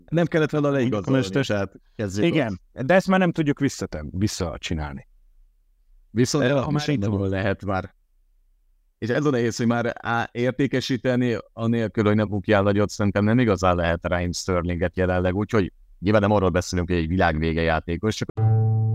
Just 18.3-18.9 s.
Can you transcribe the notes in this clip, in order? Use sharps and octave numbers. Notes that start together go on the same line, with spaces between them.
A2